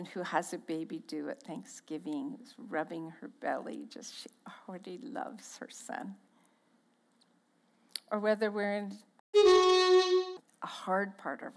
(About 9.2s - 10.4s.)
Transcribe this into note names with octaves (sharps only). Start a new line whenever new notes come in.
G#4
F#4